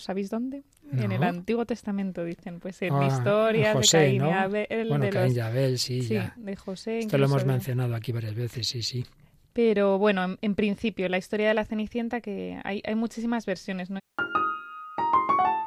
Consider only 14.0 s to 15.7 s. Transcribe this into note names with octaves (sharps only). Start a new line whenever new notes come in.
F6
D#6
A#5
C6
C#6
F#5
A5